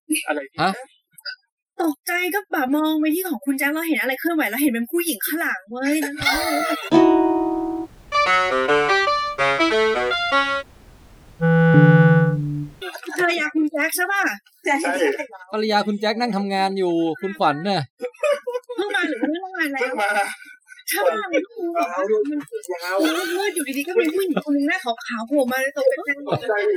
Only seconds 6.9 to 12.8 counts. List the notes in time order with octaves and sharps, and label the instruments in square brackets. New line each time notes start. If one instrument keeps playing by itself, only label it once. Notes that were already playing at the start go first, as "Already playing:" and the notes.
[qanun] D#4 E4 F#4 D#5
[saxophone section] D5
F#3
C3
D3
G4
D5
C#3
E4
A3
B2
F5
C#4
[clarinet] E3
[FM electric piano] D3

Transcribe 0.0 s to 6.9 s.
อะไรฮะตกใจก็แบบมองไปที่ของคุณแจ็คเราเห็นอะไรเคลื่อนไหวเราเห็นเป็นผู้หญิงข้างหลังเว้ยนั่นเอง